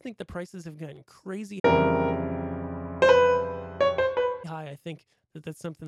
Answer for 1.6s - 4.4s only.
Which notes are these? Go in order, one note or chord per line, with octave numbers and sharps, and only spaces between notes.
F2 C#3 E3 G3 A#4
C5
B4
C#5
C5
B4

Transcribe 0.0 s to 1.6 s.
think the prices have gotten crazy